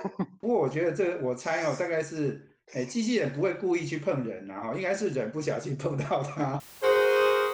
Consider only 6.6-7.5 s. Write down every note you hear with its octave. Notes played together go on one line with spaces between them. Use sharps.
F#4 G#4 A#4 C5